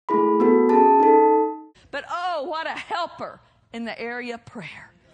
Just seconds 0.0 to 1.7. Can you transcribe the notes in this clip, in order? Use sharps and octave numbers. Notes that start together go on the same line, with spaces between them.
A3 E4 G#4 B5
B3 F#4 A4
C#4 G#4 A5
D#4 A4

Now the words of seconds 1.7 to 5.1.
But oh, what a helper in the area of prayer.